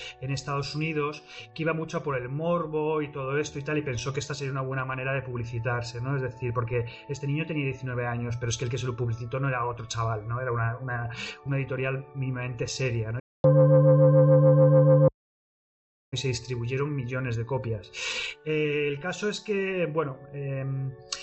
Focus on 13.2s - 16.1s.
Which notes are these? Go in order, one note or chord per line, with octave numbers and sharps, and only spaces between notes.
D3 C5